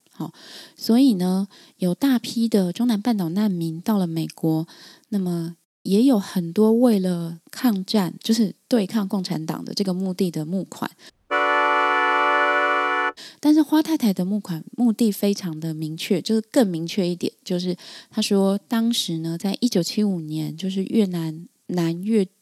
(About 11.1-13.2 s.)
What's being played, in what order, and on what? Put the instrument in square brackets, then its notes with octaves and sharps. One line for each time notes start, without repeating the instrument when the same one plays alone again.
[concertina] D4 F#4 A4 B4 D5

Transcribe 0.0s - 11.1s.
好，所以呢，有大批的中南半岛难民到了美国，那么。也有很多为了抗战，就是对抗共产党的这个目的的募款，